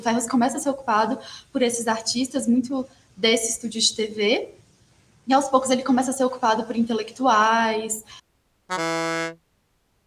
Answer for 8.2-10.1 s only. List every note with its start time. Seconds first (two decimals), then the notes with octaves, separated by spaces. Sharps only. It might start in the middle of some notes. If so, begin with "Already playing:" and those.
8.70 F#3
8.77 E3